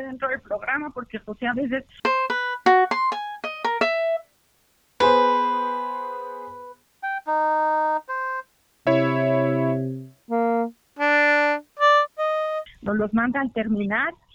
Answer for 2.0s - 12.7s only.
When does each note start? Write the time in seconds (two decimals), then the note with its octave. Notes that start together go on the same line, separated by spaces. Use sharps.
2.05 C5
2.30 B4
2.66 F#4
2.91 C6
3.12 G#5
3.44 D#5
3.64 A#4
3.81 E5
5.00 B3 G#4 B4 C5
7.03 G5
7.27 D#4
8.08 C5
8.87 C3 E4 C#5 E5
10.29 A#3
10.99 D4
11.80 D5
12.18 D#5